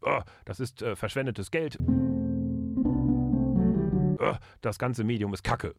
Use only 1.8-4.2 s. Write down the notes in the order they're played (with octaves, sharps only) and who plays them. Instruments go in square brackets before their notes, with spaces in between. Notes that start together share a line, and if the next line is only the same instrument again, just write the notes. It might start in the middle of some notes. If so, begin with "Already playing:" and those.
Already playing: [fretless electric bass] E2 B2
A3 C4
C4
C2 B2 B3 D4
B3 D4
A3 C4
F#3 A3
E3 G3
D3 F#3